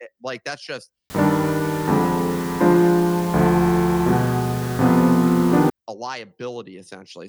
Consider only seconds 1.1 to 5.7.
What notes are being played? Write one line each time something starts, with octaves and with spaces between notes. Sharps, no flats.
G2 D#3 G3 D4
F2 D3 G#3
F3 G#3 D4 F4 C5
D2 D3 F3
B2 G#3 B3
F2 C3 F3 B3 F4
D#3 B3 D4 G4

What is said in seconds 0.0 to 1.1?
like, that's just